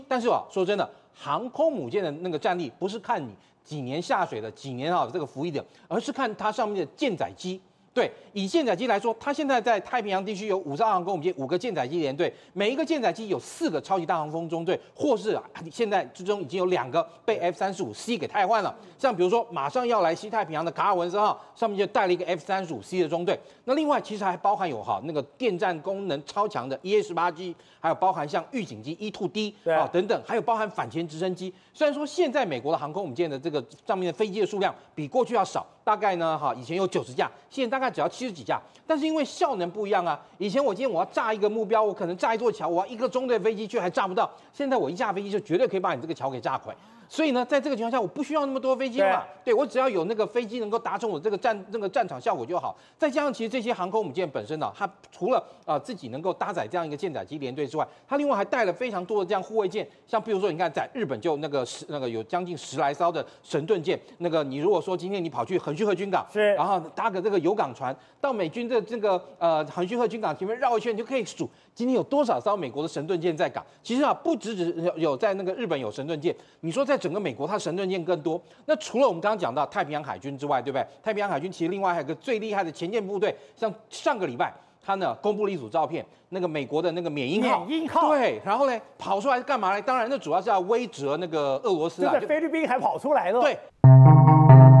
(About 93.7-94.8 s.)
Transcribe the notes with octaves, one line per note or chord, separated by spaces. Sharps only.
C3
D#3
D#3
C3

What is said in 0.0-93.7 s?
但是啊，说真的，航空母舰的那个战力不是看你几年下水的，几年啊这个服役的，而是看它上面的舰载机。对，以舰载机来说，它现在在太平洋地区有五艘航空母舰，五个舰载机联队，每一个舰载机有四个超级大黄蜂中队，或是啊，现在之中已经有两个被 F 三十五 C 给汰换了。像比如说，马上要来西太平洋的卡尔文森号，上面就带了一个 F 三十五 C 的中队。那另外其实还包含有哈那个电战功能超强的 EA 十八 G，还有包含像预警机 E two D 啊等等，还有包含反潜直升机。虽然说现在美国的航空母舰的这个上面的飞机的数量比过去要少。大概呢，哈，以前有九十架，现在大概只要七十几架，但是因为效能不一样啊。以前我今天我要炸一个目标，我可能炸一座桥，我要一个中队飞机却还炸不到。现在我一架飞机就绝对可以把你这个桥给炸毁。所以呢，在这个情况下，我不需要那么多飞机嘛，对，对我只要有那个飞机能够达成我这个战那个战场效果就好。再加上其实这些航空母舰本身呢、啊，它除了啊、呃、自己能够搭载这样一个舰载机联队之外，它另外还带了非常多的这样护卫舰，像比如说你看在日本就那个十那个有将近十来艘的神盾舰，那个你如果说今天你跑去横须贺军港，是，然后搭个这个油港船到美军的这个呃横须贺军港前面绕一圈，你就可以数今天有多少艘美国的神盾舰在港。其实啊，不只只有有在那个日本有神盾舰，你说在整个美国，它神盾舰更多。那除了我们刚刚讲到太平洋海军之外，对不对？太平洋海军其实另外还有个最厉害的前舰部队，像上个礼拜他呢公布了一组照片，那个美国的那个缅因号，缅因号，对，然后呢跑出来是干嘛呢？当然，那主要是要威慑那个俄罗斯啊，菲律宾还跑出来了，对。